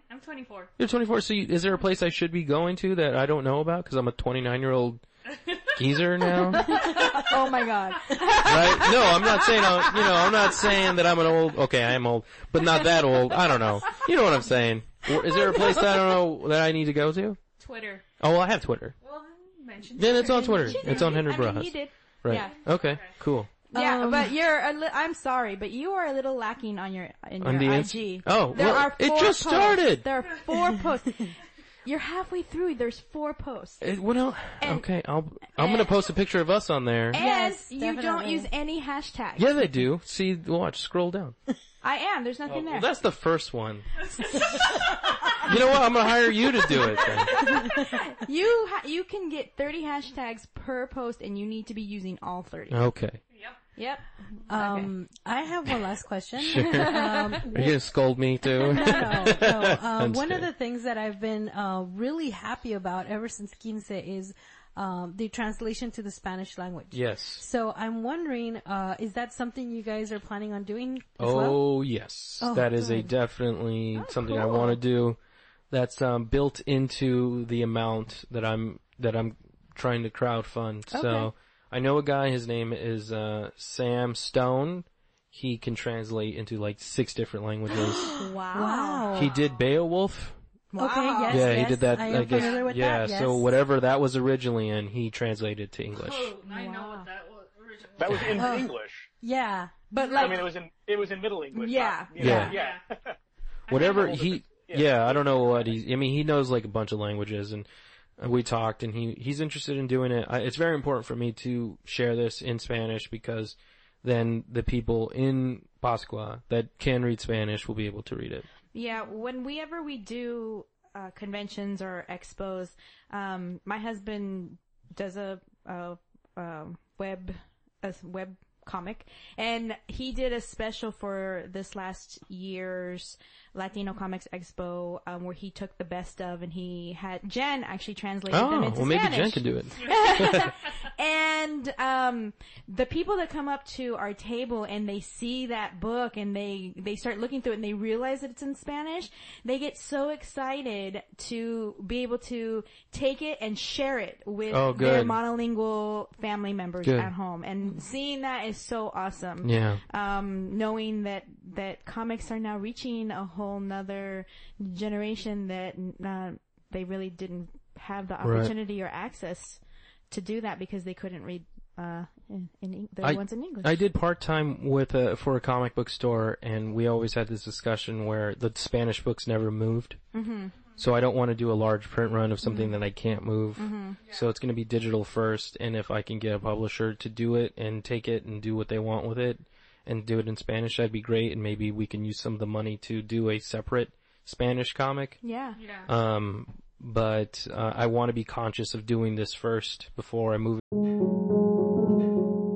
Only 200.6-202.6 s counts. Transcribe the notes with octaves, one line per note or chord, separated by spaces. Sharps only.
G#3
F#3
G#3
F#3
A3
G#3
F#3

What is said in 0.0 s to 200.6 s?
I'm 24. You're 24, so you, is there a place I should be going to that I don't know about? Cause I'm a 29 year old geezer now. Oh my god. right? No, I'm not saying I'm, you know, I'm not saying that I'm an old, okay, I am old, but not that old. I don't know. You know what I'm saying. Is there a place that I don't know that I need to go to? Twitter. Oh, well, I have Twitter. Well, then mention Then it's on Twitter. She It's on did. Henry I mean, Barajas. he did. Right. Yeah. Okay, cool. Yeah, Um, but you're a li- I'm sorry, but you are a little lacking on your in On your the IG. ins- Oh, there well, are it four just posts. started. There are four posts. You're halfway through. There's four posts. It, what else? And- okay, I'll, I'm gonna post a picture of us on there. And Yes, you don't definitely. use any hashtags. yeah, they do. See, watch, scroll down. I am. There's nothing Well, there. that's the first one. you know what? I'm gonna hire you to do it then. You ha- you can get 30 hashtags per post, and you need to be using all 30. Okay. Yep. Yep. Um, I have one last question. Um, Are you gonna scold me too? no, no. Um, I'm one of the things that I've been uh, really happy about ever since Quince is um, the translation to the Spanish language. Yes. So I'm wondering, uh, is that something you guys are planning on doing as well? Oh yes, Oh, that is a good. definitely something I want to do. That's um, built into the amount that I'm that I'm trying to crowdfund. So Okay. I know a guy. His name is uh, Sam Stone. He can translate into like six different languages. Wow. Wow. he did Beowulf. Okay, yes, yeah, he did that. I am guess. familiar with yeah, that. Yes. so whatever that was originally in, he translated to English. Oh, I know what that was originally. That was in Oh. English. Yeah. But I mean, it was in it was in Middle English. Yeah. not, you know, Yeah. yeah. whatever I don't know he yeah. yeah. i don't know what he's i mean he knows like a bunch of languages and we talked and he he's interested in doing it. I, it's very important for me to share this in spanish because then the people in pascua that can read spanish will be able to read it. Yeah, when we ever we do uh, conventions or expos, um, my husband does a, a, a web a web comic, and he did a special for this last year's Latino Comics Expo, um, where he took the best of, and he had Jen actually translated them oh into well maybe Spanish. jen can do it and um the people that come up to our table and they see that book and they they start looking through it and they realize that it's in Spanish, they get so excited to be able to take it and share it with Oh, their monolingual family members Good. at home. And seeing that is so awesome. yeah Um, knowing that that comics are now reaching a whole nother generation that uh, they really didn't have the Right. opportunity or access to do that because they couldn't read uh, in, in the I- ones in English. I did part time with a for a comic book store, and we always had this discussion where the Spanish books never moved. Mm-hmm. So I don't want to do a large print run of something that I can't move. So it's going to be digital first, and if I can get a publisher to do it and take it and do what they want with it, and do it in Spanish, that'd be great. And maybe we can use some of the money to do a separate Spanish comic. yeah. Yeah. Um, but uh, I want to be conscious of doing this first before I move